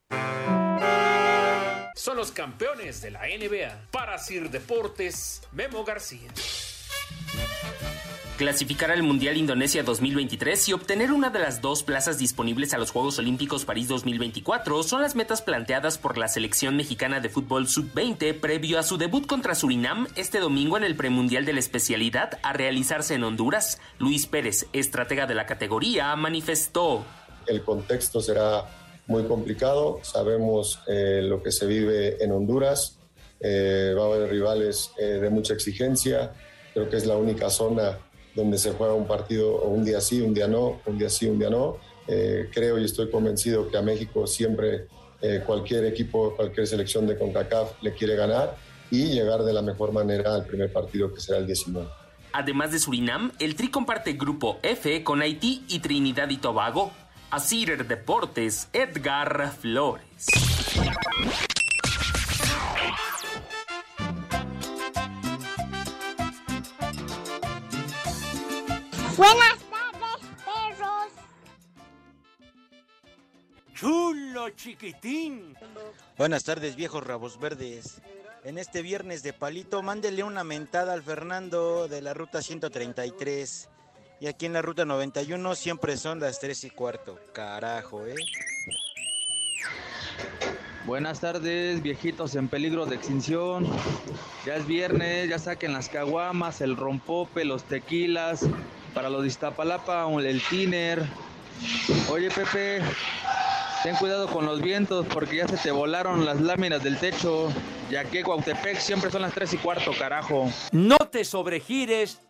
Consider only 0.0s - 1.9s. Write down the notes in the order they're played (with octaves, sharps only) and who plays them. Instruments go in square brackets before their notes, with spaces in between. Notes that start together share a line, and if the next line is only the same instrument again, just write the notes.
[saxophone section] A2 C3
[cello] F#3 [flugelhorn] E4
[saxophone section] G2 B2 G3 [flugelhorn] G#4 [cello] F5